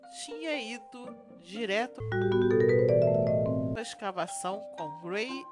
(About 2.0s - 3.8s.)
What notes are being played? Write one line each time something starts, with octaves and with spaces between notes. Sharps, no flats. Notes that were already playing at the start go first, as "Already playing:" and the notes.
Already playing: A2
G3 F#4
G4
B3 F#4
G4
B2 A4
A#4
B2 B4
C5
E3 D5
E5
A3
E5
D5
A2 D#5
C4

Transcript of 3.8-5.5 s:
à escavação com Gray